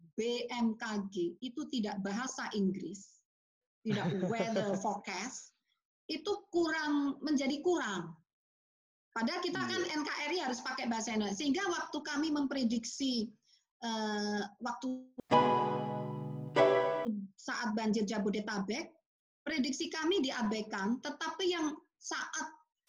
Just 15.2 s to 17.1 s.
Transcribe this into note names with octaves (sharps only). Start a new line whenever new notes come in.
B2 D3 G#3 B4 G#5 B5
G4 B4 C#5 E5 G5